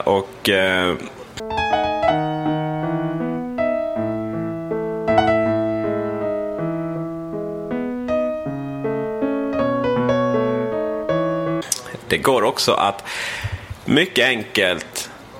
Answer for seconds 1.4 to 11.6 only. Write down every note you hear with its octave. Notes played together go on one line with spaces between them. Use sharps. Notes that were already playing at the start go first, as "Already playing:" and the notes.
Already playing: A3
A5
G#5
D#4 F#5
G#5
E5
D#3 F#5
D#3
E3
B3
D#4 E5
A2
E3
A3
A2 E5
F#5
E5
A2
G#3
D#4
E3
E3
G#3
B3
D#4 D#5
C#3
A3
C#4
D#5
B2 C#5
B4
B2
C#5
A3
D#4
E3 C#5
E3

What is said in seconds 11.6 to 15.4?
det går också att mycket enkelt